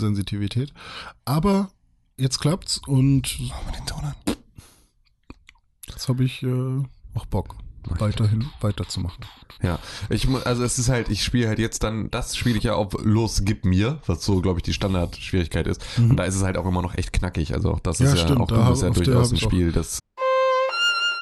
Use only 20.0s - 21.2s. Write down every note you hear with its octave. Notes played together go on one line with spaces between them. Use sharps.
C5
F6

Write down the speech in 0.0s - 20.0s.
Sensitivität. Aber jetzt klappt's und jetzt habe ich äh, auch Bock, weiterhin weiterzumachen. Ja, ich also es ist halt, ich spiele halt jetzt dann, das spiele ich ja auf Los Gib mir, was so glaube ich die Standardschwierigkeit ist. Und da ist es halt auch immer noch echt knackig. Also auch das Ja, ist ja stimmt, auch da ist ja durchaus ein Spiel, das